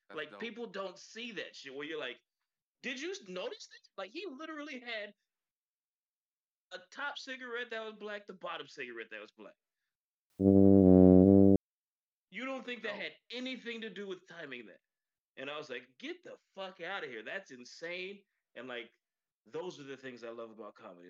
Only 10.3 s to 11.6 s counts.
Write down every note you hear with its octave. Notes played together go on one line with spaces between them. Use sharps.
G2
F#2
G2